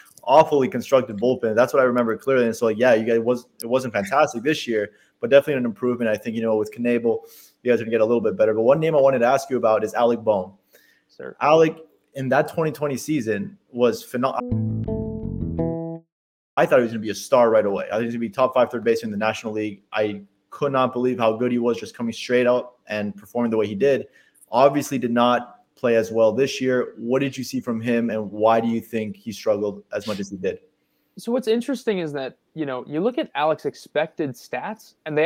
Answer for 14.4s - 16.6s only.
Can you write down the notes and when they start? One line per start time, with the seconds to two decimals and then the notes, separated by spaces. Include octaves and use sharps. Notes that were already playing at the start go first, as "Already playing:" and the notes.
Already playing: B3
14.51 A2
14.69 A1
14.87 E1 A3
15.05 E1
15.23 F#1
15.41 E2
15.58 B2 E3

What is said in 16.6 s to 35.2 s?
I thought he was gonna be a star right away. I think he was gonna be top five third baseman in the National League. I could not believe how good he was just coming straight out and performing the way he did. Obviously, did not play as well this year. What did you see from him, and why do you think he struggled as much as he did? So what's interesting is that you know you look at Alec's expected stats, and they